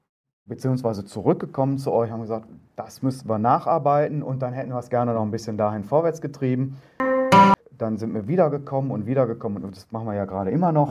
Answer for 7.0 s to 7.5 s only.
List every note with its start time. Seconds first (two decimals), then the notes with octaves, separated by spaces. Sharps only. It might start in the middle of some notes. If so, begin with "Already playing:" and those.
Already playing: C4
7.32 G3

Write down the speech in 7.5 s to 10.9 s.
Dann sind wir wiedergekommen und wiedergekommen und das machen wir ja gerade immer noch.